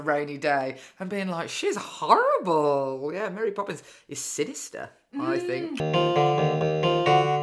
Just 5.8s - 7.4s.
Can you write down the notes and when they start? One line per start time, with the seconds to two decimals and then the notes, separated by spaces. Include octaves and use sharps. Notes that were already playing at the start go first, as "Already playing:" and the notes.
Already playing: D#2
5.94 F3
6.16 D3
6.38 D#2
6.61 D#2
6.83 F3
7.06 D3 F#4